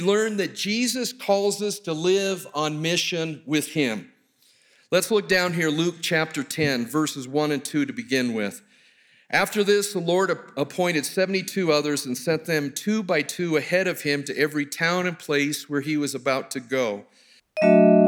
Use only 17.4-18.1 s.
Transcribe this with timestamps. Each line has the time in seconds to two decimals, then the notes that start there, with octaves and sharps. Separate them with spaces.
17.57 D#5
17.62 F#3 A3 D4 F#4 E5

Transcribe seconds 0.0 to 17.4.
learn that Jesus calls us to live on mission with Him. Let's look down here, Luke chapter 10, verses 1 and 2 to begin with. After this, the Lord appointed 72 others and sent them two by two ahead of him to every town and place where he was about to go.